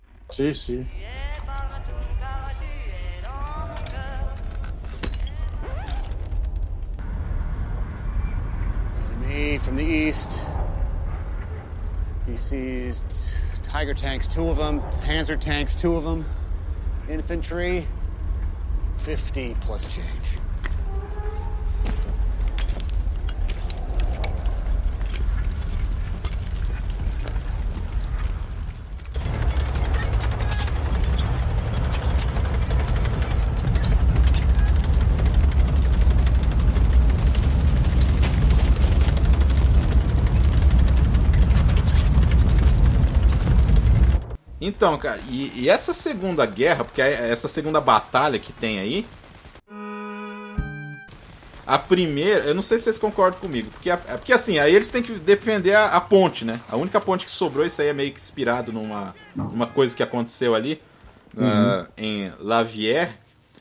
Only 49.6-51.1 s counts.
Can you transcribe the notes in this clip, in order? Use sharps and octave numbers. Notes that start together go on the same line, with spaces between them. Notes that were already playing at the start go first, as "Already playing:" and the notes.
G#3 B4
D3 G5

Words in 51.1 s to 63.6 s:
a primeira, eu não sei se vocês concordam comigo, porque, a- porque assim, aí eles têm que defender a, a ponte, né? A única ponte que sobrou, isso aí é meio que inspirado numa, numa coisa que aconteceu ali ah, em Lavier,